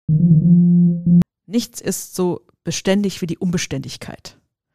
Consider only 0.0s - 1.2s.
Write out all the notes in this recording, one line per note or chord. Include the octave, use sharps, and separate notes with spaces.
D#3
F3
D#3
F3
F3